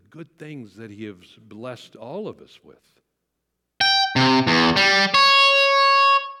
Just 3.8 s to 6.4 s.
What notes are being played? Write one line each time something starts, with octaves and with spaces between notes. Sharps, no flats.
G5
C3
E2
G3
C#5